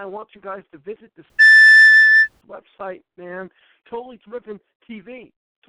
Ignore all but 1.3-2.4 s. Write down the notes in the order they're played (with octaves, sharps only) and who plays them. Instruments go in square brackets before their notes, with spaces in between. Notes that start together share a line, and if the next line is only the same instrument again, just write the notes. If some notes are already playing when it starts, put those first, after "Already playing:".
[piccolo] A6